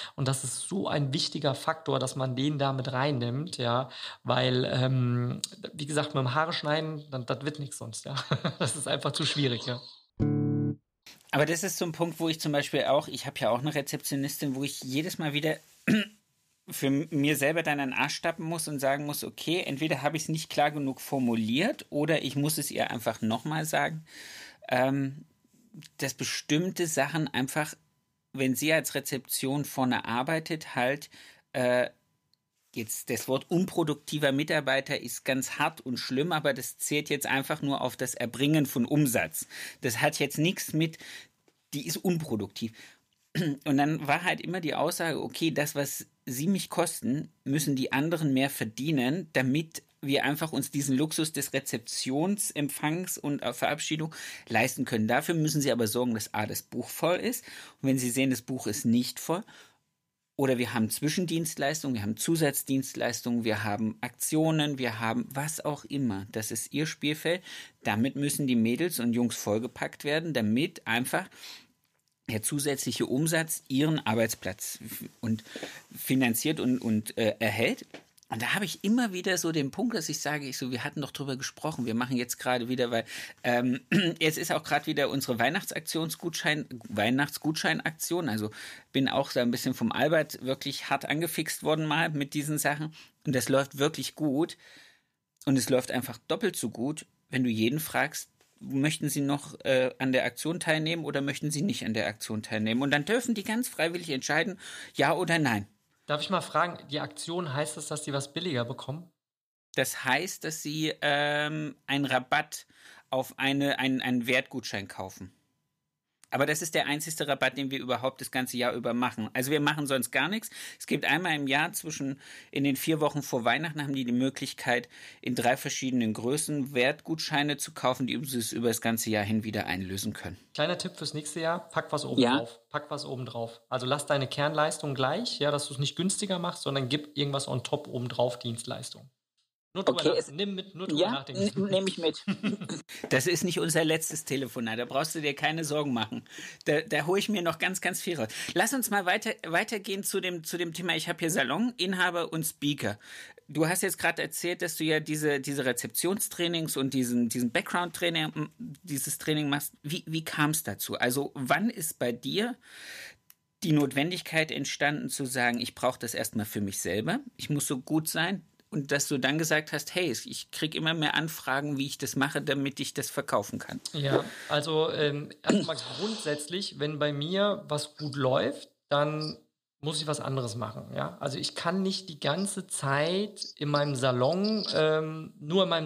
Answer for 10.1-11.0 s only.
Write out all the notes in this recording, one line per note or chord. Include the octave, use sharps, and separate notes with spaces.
A2 D3